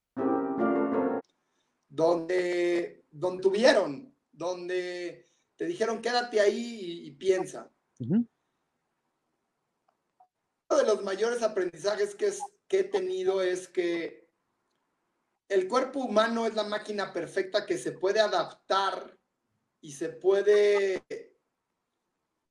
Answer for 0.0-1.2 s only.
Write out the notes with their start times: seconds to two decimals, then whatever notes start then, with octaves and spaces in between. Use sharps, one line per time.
0.17 C4 C#4 E4 G4 G#4 A#4
0.58 A3 C#4 F4 F#4 D5 F5
0.76 A4 B4
0.92 B3 C4 F#4 A4 A#4 C#5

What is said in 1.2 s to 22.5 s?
donde, donde tuvieron, donde te dijeron quédate ahí y, piensa. De los mayores aprendizajes que, que he tenido es que el cuerpo humano es la máquina perfecta que se puede adaptar y se puede